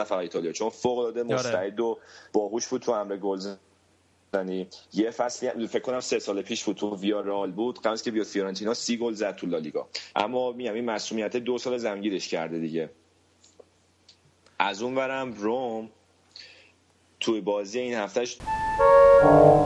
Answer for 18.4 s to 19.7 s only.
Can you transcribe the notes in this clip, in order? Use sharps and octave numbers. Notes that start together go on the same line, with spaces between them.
A5
A#4 C#5
G2 D3 D#3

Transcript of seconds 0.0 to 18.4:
نه فقط ایتالیا. چون فوق العاده مستعد و باهوش بود تو امر گل زنی یه فصلی فکر کنم سه سال پیش بود تو ویا رال بود قبل که بیاد فیورنتینا سی گل زد تو لالیگا. اما میگم این مسئولیت دو سال زمگیرش کرده دیگه. از اون برم روم توی بازی این هفتهش